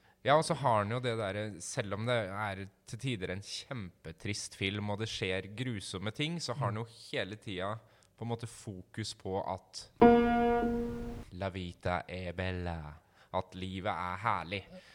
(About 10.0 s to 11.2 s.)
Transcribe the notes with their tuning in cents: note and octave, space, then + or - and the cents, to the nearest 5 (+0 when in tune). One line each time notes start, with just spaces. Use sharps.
A#3 +25
A#3 +20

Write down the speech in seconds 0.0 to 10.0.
Ja, og så har han jo det derre Selv om det er til tider en kjempetrist film, og det skjer grusomme ting, så har han jo hele tida på en måte fokus på at